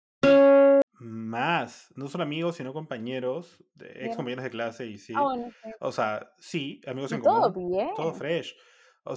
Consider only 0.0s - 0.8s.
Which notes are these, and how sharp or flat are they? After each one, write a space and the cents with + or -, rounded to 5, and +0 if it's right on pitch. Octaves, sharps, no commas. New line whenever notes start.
C#4 +0 F5 -35